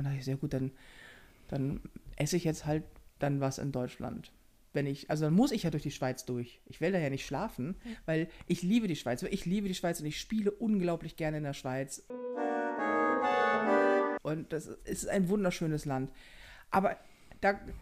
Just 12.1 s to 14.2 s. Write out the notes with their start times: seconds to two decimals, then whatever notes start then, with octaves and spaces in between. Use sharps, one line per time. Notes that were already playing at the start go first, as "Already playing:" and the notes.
Already playing: B3
12.35 A#3 D4 F#4 A#4
12.78 A3 D#4 G#4 C#5
12.89 A#3
12.99 B3
13.10 C4
13.21 B3 G#4 C#5 F#5 A5
13.32 A#3
13.42 A3
13.54 A3
13.64 A#3 B3 D4 G4 B4 D5